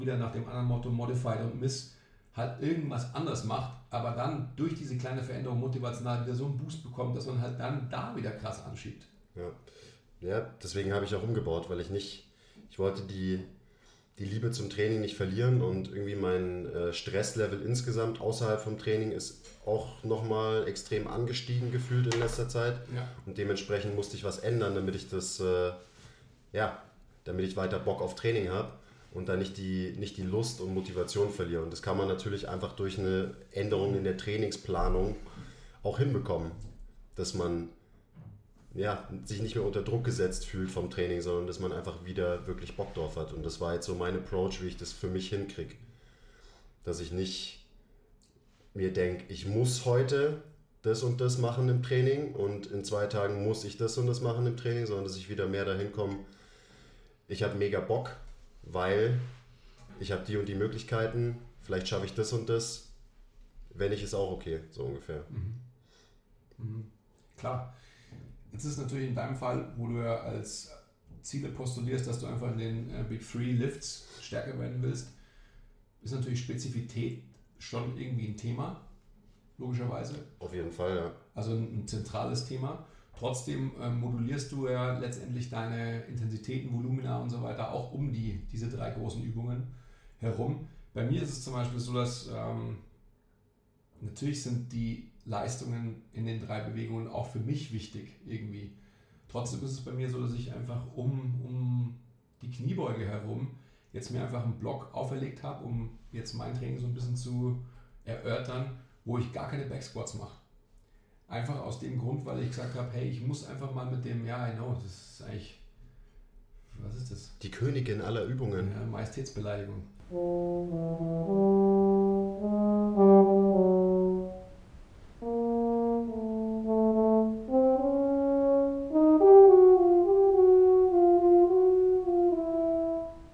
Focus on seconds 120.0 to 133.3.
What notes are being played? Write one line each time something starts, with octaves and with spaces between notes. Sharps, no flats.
F3
E3
E3
G3
G#3
G3
G3
F#3
A#3
A3
A3
A3
C4
C#4
D#4
G4
F#4
F4
G4
F#4
F4
F4
F#4
F4
E4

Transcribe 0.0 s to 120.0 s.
wieder nach dem anderen Motto Modified und Miss halt irgendwas anders macht, aber dann durch diese kleine Veränderung motivational wieder so einen Boost bekommt, dass man halt dann da wieder krass anschiebt. Ja, ja deswegen habe ich auch umgebaut, weil ich nicht, ich wollte die, die Liebe zum Training nicht verlieren und irgendwie mein äh, Stresslevel insgesamt außerhalb vom Training ist auch nochmal extrem angestiegen gefühlt in letzter Zeit. Ja. Und dementsprechend musste ich was ändern, damit ich das äh, ja, damit ich weiter Bock auf Training habe und dann nicht die, nicht die Lust und Motivation verliere. Und das kann man natürlich einfach durch eine Änderung in der Trainingsplanung auch hinbekommen, dass man ja, sich nicht mehr unter Druck gesetzt fühlt vom Training, sondern dass man einfach wieder wirklich Bock drauf hat. Und das war jetzt so mein Approach, wie ich das für mich hinkriege. Dass ich nicht mir denke, ich muss heute das und das machen im Training und in zwei Tagen muss ich das und das machen im Training, sondern dass ich wieder mehr dahin komme, ich habe mega Bock, weil ich habe die und die Möglichkeiten, vielleicht schaffe ich das und das, wenn ich es auch okay, so ungefähr. Mhm. Mhm. Klar. Jetzt ist natürlich in deinem Fall, wo du ja als Ziele postulierst, dass du einfach in den äh, Big Three Lifts stärker werden willst, ist natürlich Spezifität schon irgendwie ein Thema, logischerweise. Auf jeden Fall, ja. Also ein, ein zentrales Thema. Trotzdem äh, modulierst du ja letztendlich deine Intensitäten, Volumina und so weiter auch um die, diese drei großen Übungen herum. Bei mir ist es zum Beispiel so, dass ähm, natürlich sind die Leistungen in den drei Bewegungen auch für mich wichtig irgendwie. Trotzdem ist es bei mir so, dass ich einfach um, um die Kniebeuge herum jetzt mir einfach einen Block auferlegt habe, um jetzt mein Training so ein bisschen zu erörtern, wo ich gar keine Backsquats mache. Einfach aus dem Grund, weil ich gesagt habe, hey, ich muss einfach mal mit dem, ja, I know, das ist eigentlich, was ist das? Die Königin aller Übungen. Ja, Majestätsbeleidigung.